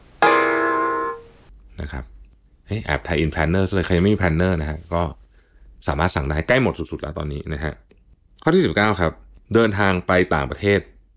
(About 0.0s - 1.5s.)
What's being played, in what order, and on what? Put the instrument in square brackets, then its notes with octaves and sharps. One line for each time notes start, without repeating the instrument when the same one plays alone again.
[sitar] C3 A#3 F4 [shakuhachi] E4 [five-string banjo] G#4 B4 D5 [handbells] A#4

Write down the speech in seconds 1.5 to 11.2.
นะครับ เฮ้แอบ tie-in planner เลยใครยังไม่มี planner นะฮะก็ สามารถสั่งได้ใกล้หมดสุดๆแล้วตอนนี้นะฮะ ข้อที่ 19 ครับ เดินทางไปต่างประเทศ